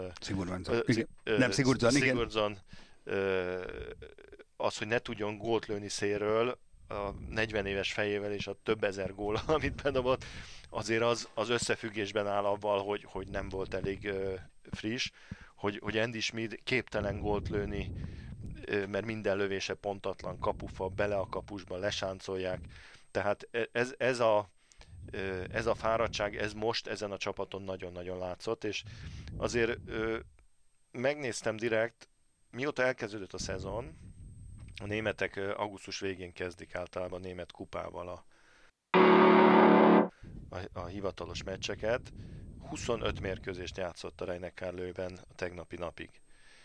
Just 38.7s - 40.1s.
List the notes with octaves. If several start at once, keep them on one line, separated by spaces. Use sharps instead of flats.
A2 F#3